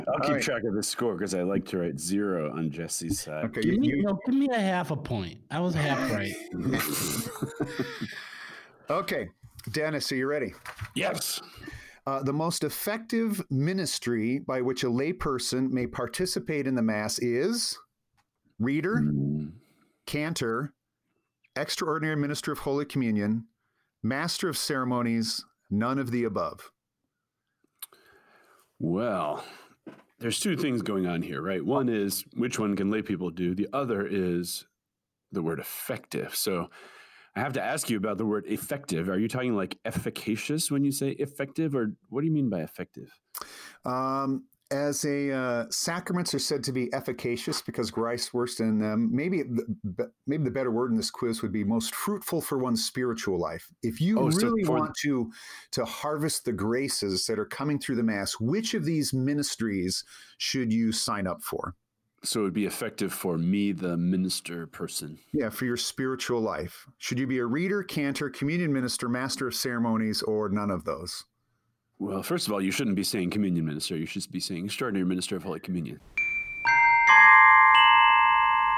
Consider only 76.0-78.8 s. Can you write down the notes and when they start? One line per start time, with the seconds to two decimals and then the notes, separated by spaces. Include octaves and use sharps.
76.18 D7
76.65 A#5 G6 C7
77.07 A5 C6 D6 G#6 A#6 C7
77.74 A#5 E7 F#7